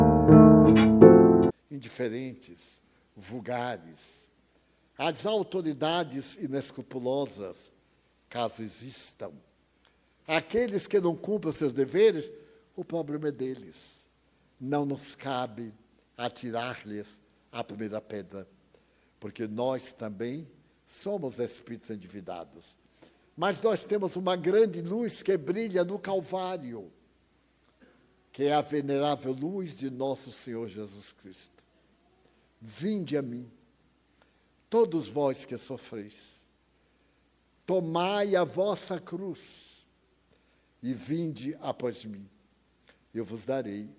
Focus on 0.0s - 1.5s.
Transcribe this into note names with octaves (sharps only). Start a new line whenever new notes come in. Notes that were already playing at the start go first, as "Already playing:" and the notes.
Already playing: D#2 D#3 A3
D#3 A3
A2
F3 C4 F#4 A4